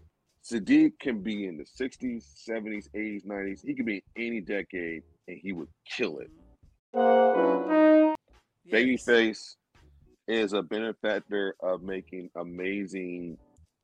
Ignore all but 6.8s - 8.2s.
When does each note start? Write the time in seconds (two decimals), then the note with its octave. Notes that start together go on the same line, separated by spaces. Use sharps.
6.95 A#3 G#4 C5 F#5
7.32 F#3 C#4 D4 E4 F4 B4
7.68 D#4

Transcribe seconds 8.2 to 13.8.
Yes. Babyface is a benefactor of making amazing